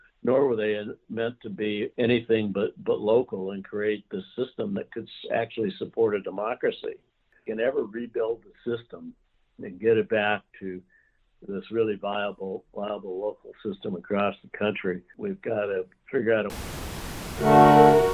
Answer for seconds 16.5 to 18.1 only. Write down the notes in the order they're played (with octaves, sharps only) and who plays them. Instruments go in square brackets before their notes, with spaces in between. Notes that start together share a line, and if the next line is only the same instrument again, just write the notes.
[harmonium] D3 A3 [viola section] F#4 A#4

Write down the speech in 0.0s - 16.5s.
nor were they meant to be anything but but local and create the system that could actually support a democracy can ever rebuild the system and get it back to this really viable, viable local system across the country, we've got to figure out a